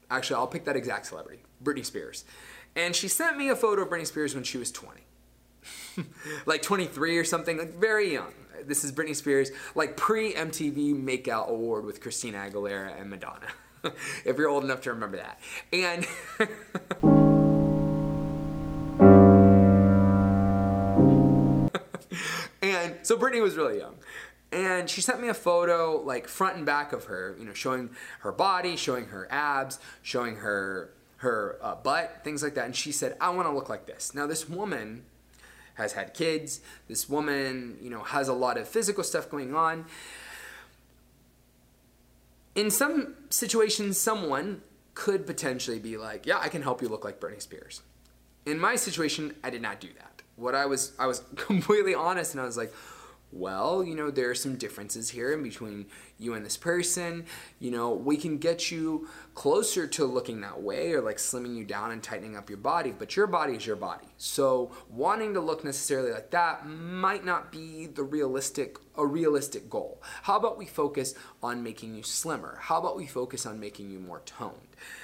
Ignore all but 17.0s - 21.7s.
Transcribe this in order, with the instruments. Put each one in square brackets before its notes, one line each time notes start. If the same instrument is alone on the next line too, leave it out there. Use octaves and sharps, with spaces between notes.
[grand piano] D#3 G#3 C#4
G2 G3 C#4
C#3 G3 C4 D#4